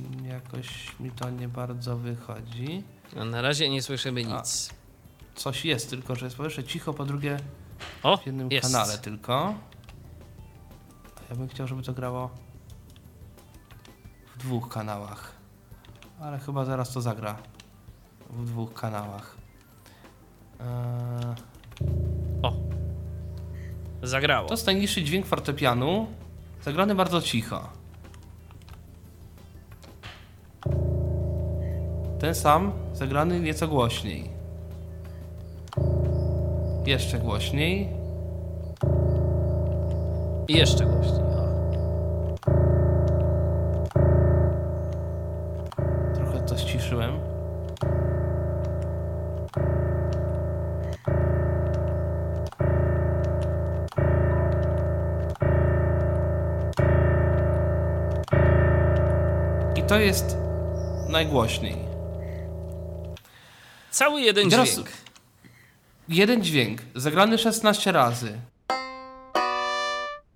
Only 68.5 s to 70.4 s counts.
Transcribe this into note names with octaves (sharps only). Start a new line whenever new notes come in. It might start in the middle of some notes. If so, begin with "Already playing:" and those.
C4
B3 F#4 D5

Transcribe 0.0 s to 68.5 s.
jakoś mi to nie bardzo wychodzi. No, na razie nie słyszymy A. nic. Coś jest, tylko że jest po pierwsze cicho, po drugie O, w jednym jest. kanale tylko. Ja bym chciał, żeby to grało w dwóch kanałach. Ale chyba zaraz to zagra w dwóch kanałach. Eee, Zagrało. to jest najniższy dźwięk fortepianu, zagrany bardzo cicho. Ten sam, zagrany nieco głośniej. Jeszcze głośniej. I jeszcze głośniej. O. Trochę to ściszyłem. I to jest najgłośniej. Cały jeden dźwięk. Jeden dźwięk, zagrany 16 razy,